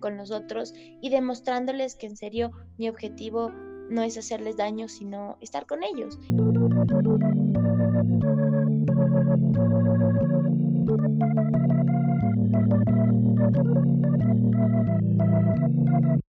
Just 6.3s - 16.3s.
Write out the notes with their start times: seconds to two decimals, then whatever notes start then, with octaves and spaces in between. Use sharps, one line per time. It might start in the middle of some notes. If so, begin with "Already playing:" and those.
Already playing: A#2 F3 A#3
6.38 A4
6.55 A#4
6.71 D5
6.89 D3 G3 A#3 C#5
7.05 A4
7.21 E5
7.55 A2 F3 A#3 D5
8.21 D3 A3 C#5
8.88 C#3 F3 A3 C#5
9.54 A2 F3 A#3 C#5
10.21 D3 F3 A#3
10.87 D3 A3 A4
10.99 D5
11.21 F5
11.37 E5
11.54 C#3 F3 A#3 E5
11.70 E5
11.88 F5
12.21 A2 G3 A#3
12.54 E5
12.71 D5
12.87 A#2 G3 A#3 E5
13.37 D5
13.54 C#3 F3 A#3 C#5
13.65 A#4
13.76 C#5
14.04 D5
14.20 A#2 G3 A#3 E5
14.53 E5
14.87 A2 E3 G3
15.19 E5
15.54 C#3 E3 A#3
15.87 F5
16.03 E5